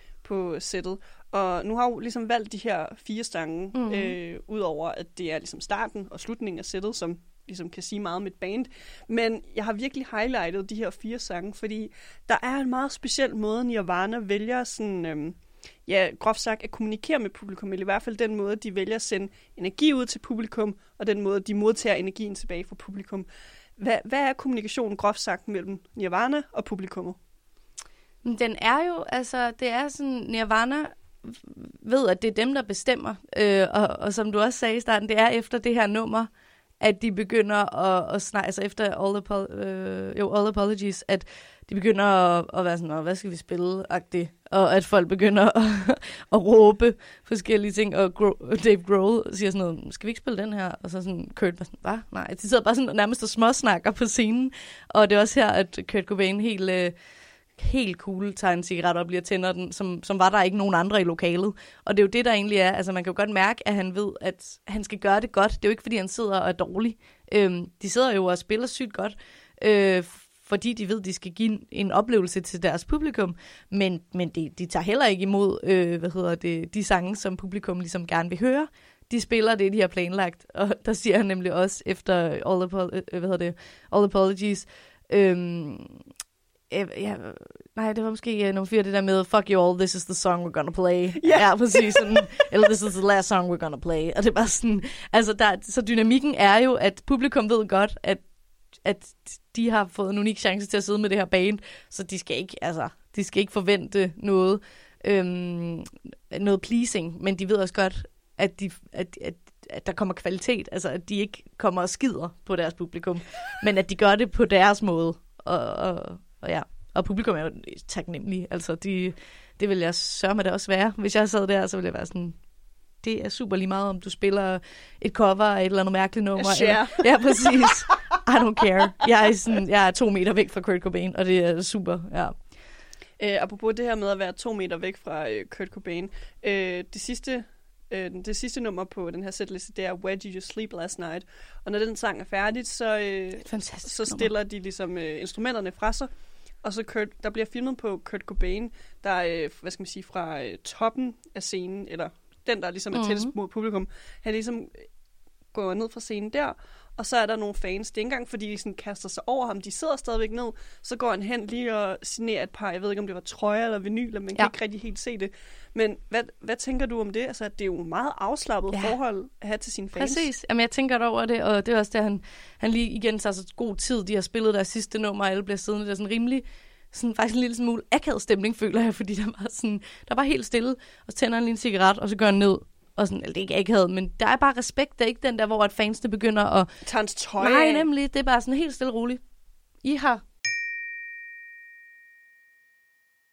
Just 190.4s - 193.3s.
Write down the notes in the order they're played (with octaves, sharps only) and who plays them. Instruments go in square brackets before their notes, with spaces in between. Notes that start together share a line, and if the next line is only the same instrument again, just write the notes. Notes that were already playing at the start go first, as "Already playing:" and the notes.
[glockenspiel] A#6 D7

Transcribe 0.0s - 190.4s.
på sættet. Og nu har jeg jo ligesom valgt de her fire sange, mm-hmm. øh, udover at det er ligesom starten og slutningen af sættet, som ligesom kan sige meget om et band. Men jeg har virkelig highlightet de her fire sange, fordi der er en meget speciel måde, Nirvana vælger sådan... Øh, ja, groft sagt, at kommunikere med publikum, eller i hvert fald den måde, de vælger at sende energi ud til publikum, og den måde, de modtager energien tilbage fra publikum. Hvad, hvad er kommunikationen groft sagt mellem Nirvana og publikummet? Den er jo, altså, det er sådan, Nirvana ved, at det er dem, der bestemmer. Øh, og, og som du også sagde i starten, det er efter det her nummer, at de begynder at, at snakke, altså efter All, Apo- øh, jo, All Apologies, at de begynder at, at være sådan, hvad skal vi spille, agtigt. Og at folk begynder at, at råbe forskellige ting, og Gro- Dave Grohl siger sådan noget, skal vi ikke spille den her? Og så sådan, Kurt var sådan, hvad? Nej, de sidder bare sådan nærmest og småsnakker på scenen. Og det er også her, at Kurt Cobain helt... Øh, helt cool tager en cigaret op lige og tænder den, som, som var der ikke nogen andre i lokalet. Og det er jo det, der egentlig er. Altså, man kan jo godt mærke, at han ved, at han skal gøre det godt. Det er jo ikke, fordi han sidder og er dårlig. Øhm, de sidder jo og spiller sygt godt, øh, fordi de ved, at de skal give en, oplevelse til deres publikum. Men, men de, de tager heller ikke imod øh, hvad hedder det, de sange, som publikum ligesom gerne vil høre. De spiller det, de har planlagt. Og der siger han nemlig også efter All, Apo- øh, hvad hedder det, All Apologies, øhm, ja, nej, det var måske uh, nummer fire, det der med, fuck you all, this is the song we're gonna play. Yeah. Ja, præcis. Sådan, eller this is the last song we're gonna play. Og det er bare sådan, altså, der, så dynamikken er jo, at publikum ved godt, at, at de har fået en unik chance til at sidde med det her band, så de skal ikke, altså, de skal ikke forvente noget, øhm, noget pleasing, men de ved også godt, at, de, at, at, at der kommer kvalitet, altså at de ikke kommer og skider på deres publikum, men at de gør det på deres måde. Og, og, og ja, og publikum er jo taknemmelige. Altså, de, det vil jeg sørge med det også være. Hvis jeg sad der, så ville jeg være sådan, det er super lige meget, om du spiller et cover af et eller andet mærkeligt nummer. Eller, ja, præcis. I don't care. Jeg er, sådan, jeg er to meter væk fra Kurt Cobain, og det er super, ja. Øh, apropos det her med at være to meter væk fra øh, Kurt Cobain. Øh, det sidste øh, det sidste nummer på den her setliste, det er Where Did You Sleep Last Night? Og når den sang er færdig, så, øh, så stiller de ligesom øh, instrumenterne fra sig, og så Kurt, der bliver filmet på Kurt Cobain, der er, øh, hvad skal man sige, fra øh, toppen af scenen, eller den, der ligesom er Mhm. tættest mod publikum, han ligesom øh, går ned fra scenen der, og så er der nogle fans. Det er ikke engang, fordi de sådan kaster sig over ham. De sidder stadigvæk ned. Så går han hen lige og signerer et par, jeg ved ikke, om det var trøjer eller vinyler, man kan Ja. ikke rigtig helt se det. Men hvad, hvad tænker du om det? Altså, det er jo et meget afslappet Ja. forhold at have til sine fans. Præcis. Jamen, jeg tænker over det, og det er også der, han, han lige igen tager så god tid. De har spillet deres sidste nummer, og alle bliver siddende der sådan rimelig sådan faktisk en lille smule akavet stemning, føler jeg, fordi der var sådan, der var helt stille, og så tænder han lige en cigaret, og så går han ned, og sådan, eller det er ikke akavet, men der er bare respekt, der er ikke den der, hvor at fansene begynder at, hans tøj nej, nemlig, det er bare sådan helt stille og roligt. I har